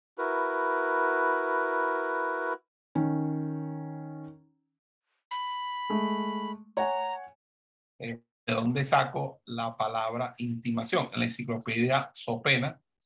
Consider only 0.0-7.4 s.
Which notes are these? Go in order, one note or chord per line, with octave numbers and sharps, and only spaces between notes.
E4 F#4 A#4 B4
D#3 C#4
B5
G#3 A3
C#5 F#5 G#5 A#5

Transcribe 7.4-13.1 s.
eh, de dónde saco la palabra intimación. En la enciclopedia Sopena,